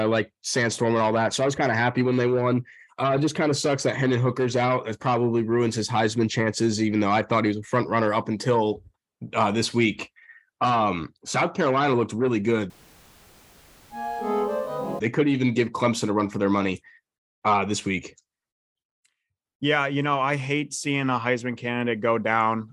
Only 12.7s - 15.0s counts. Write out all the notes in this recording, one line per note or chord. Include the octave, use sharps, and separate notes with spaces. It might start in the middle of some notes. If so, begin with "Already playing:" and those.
A#3 G#5
G#3 A3 B3 G#4 A4
A3 C5 D5
D3 C4 B4 D#5
C#3 E3 F#3 G#3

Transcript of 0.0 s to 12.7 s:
I like Sandstorm and all that. So I was kind of happy when they won. Uh, just kind of sucks that Hendon Hooker's out. It probably ruins his Heisman chances, even though I thought he was a front runner up until uh, this week. Um, South Carolina looked really good.